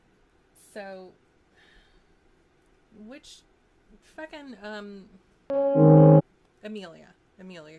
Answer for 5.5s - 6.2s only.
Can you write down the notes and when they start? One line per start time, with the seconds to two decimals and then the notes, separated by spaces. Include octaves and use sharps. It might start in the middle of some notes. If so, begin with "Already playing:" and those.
Already playing: C#4
5.75 D#3 G#3 C4